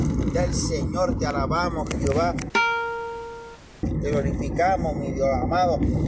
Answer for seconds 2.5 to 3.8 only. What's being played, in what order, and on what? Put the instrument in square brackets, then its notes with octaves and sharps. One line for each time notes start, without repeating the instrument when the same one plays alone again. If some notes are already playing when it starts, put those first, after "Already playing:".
[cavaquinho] A#4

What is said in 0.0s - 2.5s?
del Señor. Te alabamos, Jehová,